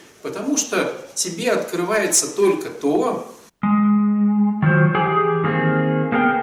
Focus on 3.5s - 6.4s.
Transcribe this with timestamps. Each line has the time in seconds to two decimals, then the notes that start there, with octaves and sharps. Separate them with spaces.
3.63 G#3
4.62 D#3 F3 F#3 C5
4.94 E3 G4 G#4 G#5
5.44 D#3 G#3 A#3 C4 G#4
6.12 A#3 B3 G#4 A#4 G5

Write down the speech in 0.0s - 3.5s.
Потому что тебе открывается только то,